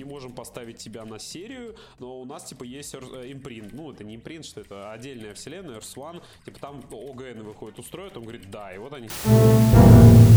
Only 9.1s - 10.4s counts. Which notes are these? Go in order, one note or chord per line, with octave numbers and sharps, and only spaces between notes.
C2 A#2 A3
G1 F2 A#2 E3 G3 A#3
A2
A#2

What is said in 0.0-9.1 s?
можем поставить тебя на серию, но у нас, типа, есть э, импринт, ну, это не импринт, что это отдельная вселенная, Earth One, типа, там ОГН выходит, устроят, он говорит, да, и вот они